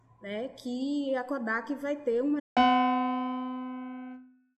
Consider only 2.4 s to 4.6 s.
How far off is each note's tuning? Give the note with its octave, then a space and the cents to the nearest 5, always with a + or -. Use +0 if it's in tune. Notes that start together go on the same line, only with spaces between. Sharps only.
C4 -45 F#5 +0